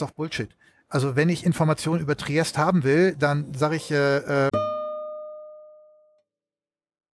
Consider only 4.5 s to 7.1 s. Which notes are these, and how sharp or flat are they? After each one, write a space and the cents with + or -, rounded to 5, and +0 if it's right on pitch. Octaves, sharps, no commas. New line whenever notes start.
D#5 -35